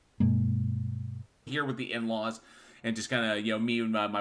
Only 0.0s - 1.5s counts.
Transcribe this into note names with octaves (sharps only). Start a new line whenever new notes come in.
G2 B2 G#3 A#3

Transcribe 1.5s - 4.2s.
here with the in-laws, and just kind of you know me and my, my